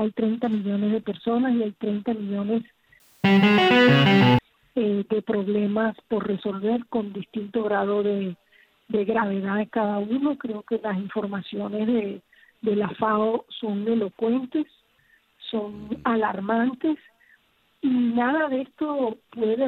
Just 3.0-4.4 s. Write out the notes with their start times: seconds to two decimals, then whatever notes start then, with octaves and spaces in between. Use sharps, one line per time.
3.25 G3
3.43 G#3
3.58 F#4
3.71 B3
3.89 C#3
4.06 G3
4.21 B2